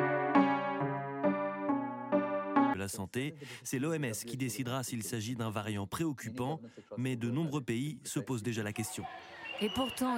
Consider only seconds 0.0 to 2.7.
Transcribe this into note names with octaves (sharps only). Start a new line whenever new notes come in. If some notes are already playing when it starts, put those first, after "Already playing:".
Already playing: C#3 D4 F#4
G3 C#4
C#3
G3 D4
B2 C#4
G3 D4
B2 C#4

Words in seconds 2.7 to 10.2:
la santé. C'est l'OMS qui décidera s'il s'agit d'un variant préoccupant, mais de nombreux pays se posent déjà la question. Et pourtant,